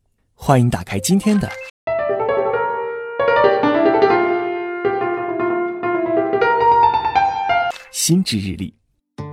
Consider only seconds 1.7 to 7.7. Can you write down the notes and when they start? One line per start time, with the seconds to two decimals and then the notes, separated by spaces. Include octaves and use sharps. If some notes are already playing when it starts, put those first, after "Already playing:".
1.87 E5
1.99 D5
2.09 G4
2.20 A4
2.29 C#5
2.37 G4
2.45 A4
2.53 A#4
3.20 C#5
3.28 A#4
3.36 D5
3.44 G4
3.63 D4
3.74 E4
3.85 G4
3.94 A4
4.02 G4
4.10 F4
4.85 G4
5.01 F4
5.17 F4
5.28 E4
5.40 F4
5.50 F4
5.83 F4
5.94 E4
6.06 E4
6.17 G4
6.33 G4
6.41 A#4
6.60 A#5
6.72 A#5
6.83 A5
6.94 A5
7.05 A5
7.15 G5
7.49 F5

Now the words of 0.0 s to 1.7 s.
欢迎打开今天的